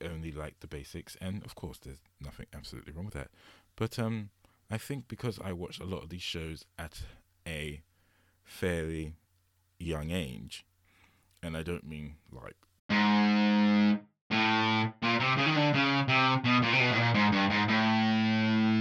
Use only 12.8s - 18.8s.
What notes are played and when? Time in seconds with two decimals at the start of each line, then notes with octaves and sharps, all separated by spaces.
12.90 G#2
14.31 A2
15.03 A#2
15.20 C3
15.37 C#3
15.46 D#3
15.56 D3
15.74 C#3
16.08 C3
16.44 B2
16.62 A#2
16.73 C3
16.80 B2
16.91 A2
16.97 A#2
17.14 G#2
17.32 G2
17.50 G#2
17.68 A2